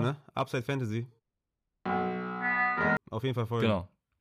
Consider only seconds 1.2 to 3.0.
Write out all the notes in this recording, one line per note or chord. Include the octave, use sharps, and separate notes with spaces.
B1
B3
E2 G#3 A#4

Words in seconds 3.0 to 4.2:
Auf jeden Fall folgen. Genau.